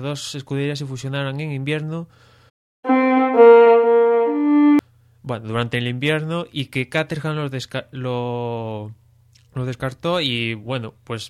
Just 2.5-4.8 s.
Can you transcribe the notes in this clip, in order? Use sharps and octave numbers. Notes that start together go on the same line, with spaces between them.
C4
A#3
A#3
D4